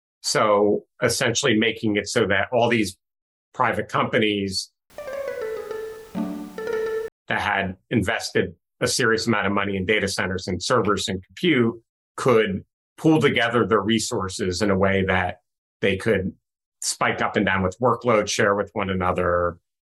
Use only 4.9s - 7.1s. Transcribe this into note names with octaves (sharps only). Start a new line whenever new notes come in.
D5
C5
C#5
B4
A4
G#4
A4
F#3 A3 D4
A4
A#4
A4
A4